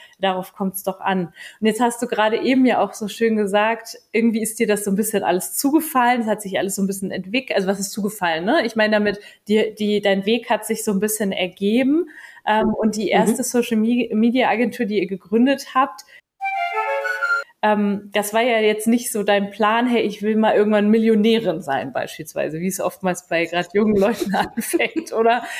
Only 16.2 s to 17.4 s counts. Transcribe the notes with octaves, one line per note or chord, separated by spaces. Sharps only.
G5
F5
A4
C#5
F#6
F6